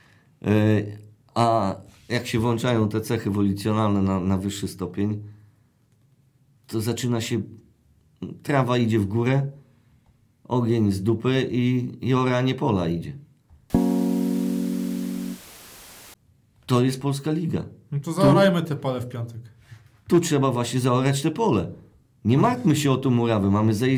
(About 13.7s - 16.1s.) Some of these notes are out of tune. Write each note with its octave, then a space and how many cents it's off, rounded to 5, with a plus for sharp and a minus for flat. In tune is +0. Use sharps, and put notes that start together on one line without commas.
F#3 +0 A#3 +25 C#4 +0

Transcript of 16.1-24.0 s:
To jest Polska Liga. No to zaorajmy te pole w piątek. Tu trzeba właśnie zaorać te pole. Nie martwmy się o tą murawę, mamy